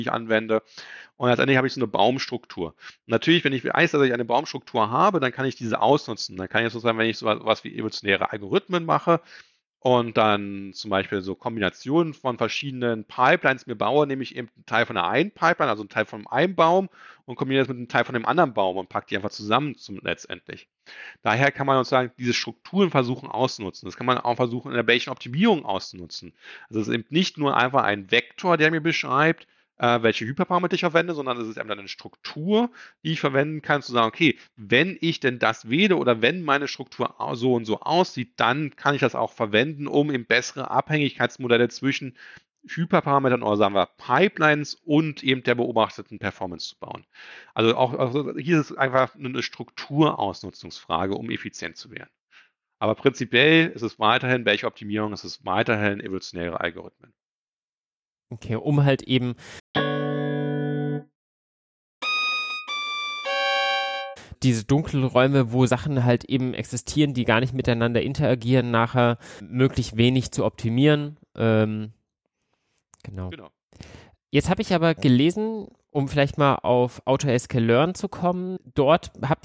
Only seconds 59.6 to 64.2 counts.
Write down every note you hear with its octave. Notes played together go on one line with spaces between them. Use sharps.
D3 B3 C#5
D#6
D6
C#5 G5